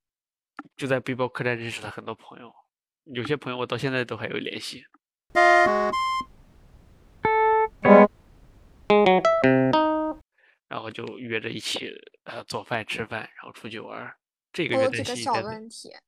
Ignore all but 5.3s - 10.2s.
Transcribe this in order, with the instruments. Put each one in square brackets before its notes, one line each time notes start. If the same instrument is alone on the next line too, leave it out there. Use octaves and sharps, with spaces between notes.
[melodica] F4 D#5 F5
G#3 F#4
C6
[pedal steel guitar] A4
[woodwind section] G3 [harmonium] G#3 [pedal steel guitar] B3 C#5
[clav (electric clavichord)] G#3
F#3
E5
C3
D#4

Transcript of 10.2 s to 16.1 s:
然后就约着一起呃做饭吃饭，然后出去玩。这个月的悉尼小问题，